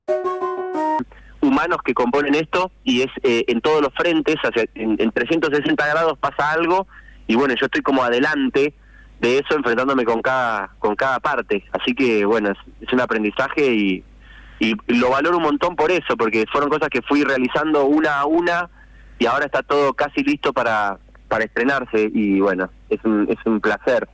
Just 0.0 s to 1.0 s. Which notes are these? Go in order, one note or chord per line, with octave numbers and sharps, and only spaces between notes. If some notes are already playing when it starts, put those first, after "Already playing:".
F#4 D#5
F#4 C#6
F#4 C6
F#4
D#4 A#5